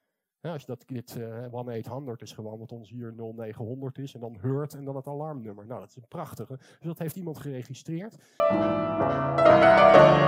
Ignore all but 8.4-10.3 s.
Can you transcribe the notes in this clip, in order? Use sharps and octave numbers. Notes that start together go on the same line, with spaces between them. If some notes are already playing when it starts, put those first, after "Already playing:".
Already playing: D5 E5
A#1 G#2 E3
E2 C#3 E3
E5
C2 C3 E3 D#5 F5
E5 F#5
D5 E5
D2 D3 F3 C#5 D#5